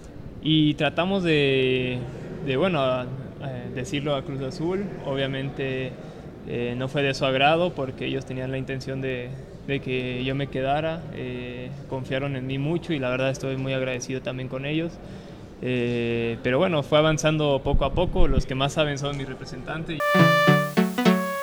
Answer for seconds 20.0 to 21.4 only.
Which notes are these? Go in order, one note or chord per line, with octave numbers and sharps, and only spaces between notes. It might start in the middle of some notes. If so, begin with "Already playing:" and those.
Already playing: D5
F#3
C#3 E3
D3 F#3
F#3 A3
B3
F#3 A3 C#5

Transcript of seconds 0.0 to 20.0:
y tratamos de, de bueno, decirlo a Cruz Azul, obviamente eh, no fue de su agrado porque ellos tenían la intención de, que yo me quedara, eh, confiaron en mí mucho y la verdad estoy muy agradecido también con ellos. Eh, pero bueno, fue avanzando poco a poco, los que más saben son mis representantes,